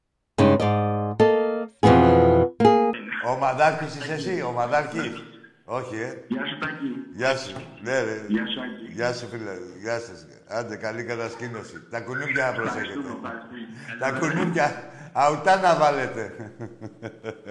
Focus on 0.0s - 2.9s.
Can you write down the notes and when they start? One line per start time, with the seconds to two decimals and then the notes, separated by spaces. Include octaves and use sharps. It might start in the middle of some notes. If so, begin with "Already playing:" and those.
0.38 G2 C#3 G#3 D#4
0.60 G#2 D5 D#5
1.20 A#3 A4 D#5
1.83 F2 B2 E3 B3 G#4
2.60 A#3 G#4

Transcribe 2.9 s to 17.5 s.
είναι. Ο Μαντάρκης είσαι εσύ. Ο Μαντάρκης. Όχι, ε. Γεια σου, Τάκη. Γεια σου. Ναι, ρε. Γεια σου, Άκη. Γεια σου, φίλε. Γεια σας. Άντε, καλή κατασκήνωση. Τα κουνούπια να προσέχετε. Ευχαριστούμε πάρα πολύ. Τα κουνούπια. Αουτά να βάλετε.